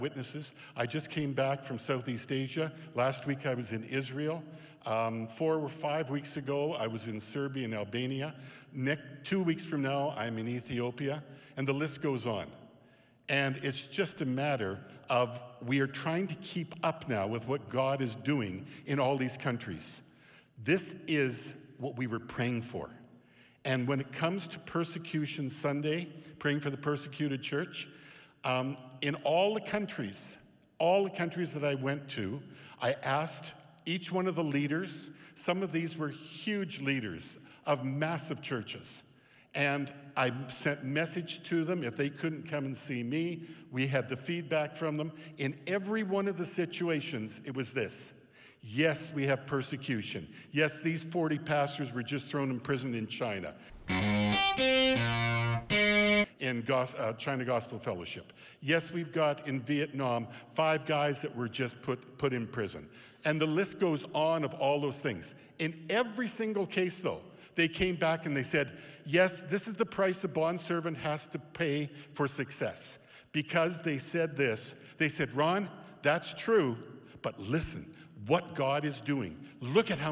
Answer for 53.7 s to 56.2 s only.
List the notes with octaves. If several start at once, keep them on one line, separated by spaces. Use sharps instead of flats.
F#2
G#2
G4
C4
A#2
G#3